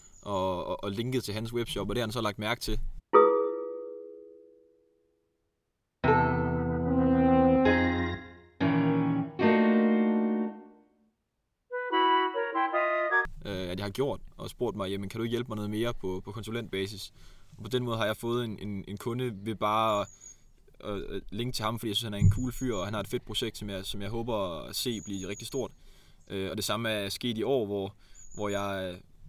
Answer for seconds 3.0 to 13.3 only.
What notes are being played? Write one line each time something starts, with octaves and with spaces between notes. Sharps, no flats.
E4 F4 G#4 B4 D#6
E2 C3 E3 B3 A4
C4
F2 D#4 F4 G#4 A#6
D#2 A#2 D#3 E3 C#4
A3 A#3 D4 D#4 F4 F#4
B4
E4 F#4 B5
A#4 C#5
E4 G5 C6
F4 D#5 E5 D#6
F#4 A#4 D6 G#6